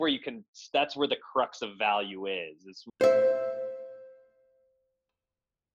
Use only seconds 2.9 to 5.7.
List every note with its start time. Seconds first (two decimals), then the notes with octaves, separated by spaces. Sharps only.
3.01 C5 E5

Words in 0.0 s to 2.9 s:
where you can that's where the crux of value is is